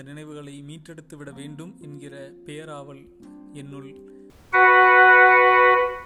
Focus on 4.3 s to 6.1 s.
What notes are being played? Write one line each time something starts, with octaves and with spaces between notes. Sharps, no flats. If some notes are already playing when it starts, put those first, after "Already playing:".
F#4 B4 F#5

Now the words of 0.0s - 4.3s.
நினைவுகளை மீட்டெடுத்து விட வேண்டும் என்கிற பேராவல் என்னுள்